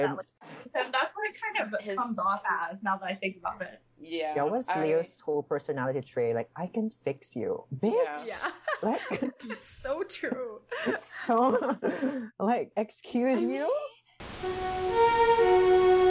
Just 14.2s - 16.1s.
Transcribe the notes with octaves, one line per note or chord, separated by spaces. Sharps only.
F#4
A#4
F#4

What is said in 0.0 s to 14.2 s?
That, like, that's what it kind of His- comes off as now that I think about it. Yeah. that was I- leo's whole personality trait like i can fix you bitch Yeah. Yeah, like it's so true. it's so like excuse you